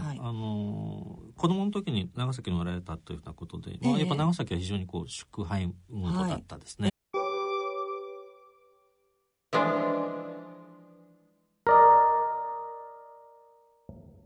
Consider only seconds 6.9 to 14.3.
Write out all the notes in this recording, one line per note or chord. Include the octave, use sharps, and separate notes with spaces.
G4 B4 C#5 D6
E3 F3 G#3 D4
A#4 D5 D#5